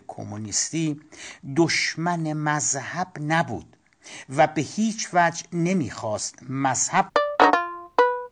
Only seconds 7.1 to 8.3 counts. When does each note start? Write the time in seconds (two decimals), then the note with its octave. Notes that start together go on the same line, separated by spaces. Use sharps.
7.16 D5
7.40 D3 F#3 D#4
7.53 F4
7.98 B4